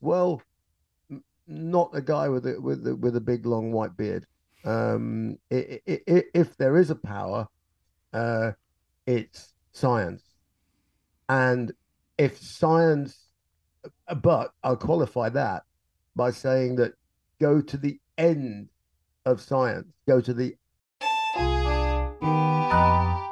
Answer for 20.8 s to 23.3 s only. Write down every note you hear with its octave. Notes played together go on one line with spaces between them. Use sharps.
A5
C2 F4 G#4 G#5
D4
D#3 B3 G4
F2 D#5 A#5 B5 F#6 A6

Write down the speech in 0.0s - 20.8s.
Well, m- not a guy with a with a, with a big long white beard. Um, i i i if there is a power, uh, it's science, and if science, but I'll qualify that by saying that go to the end of science, go to the